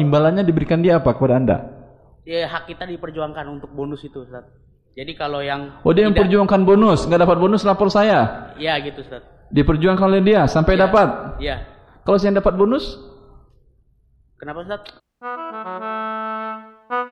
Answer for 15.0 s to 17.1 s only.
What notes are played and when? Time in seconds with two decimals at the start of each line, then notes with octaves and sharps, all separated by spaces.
15.23 B3
15.36 E4
15.51 A3
15.64 F#3
15.79 A3
16.91 B3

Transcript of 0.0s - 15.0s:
Imbalannya diberikan dia apa kepada Anda? ya hak kita diperjuangkan untuk bonus itu Ustaz. Jadi kalau yang Oh dia yang tidak- perjuangkan bonus, nggak dapat bonus lapor saya. ya gitu Ustaz. Diperjuangkan oleh dia sampai Ya. dapat. ya Kalau saya dapat bonus, kenapa Ustaz?